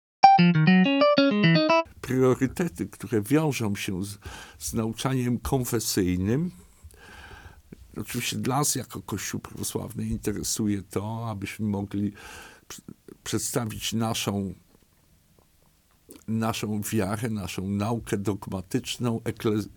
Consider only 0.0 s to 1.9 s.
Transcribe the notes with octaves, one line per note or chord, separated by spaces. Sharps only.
G5
F3
D#3
F#3
C#4
D5
C#4
G#3
E3
D#4
E4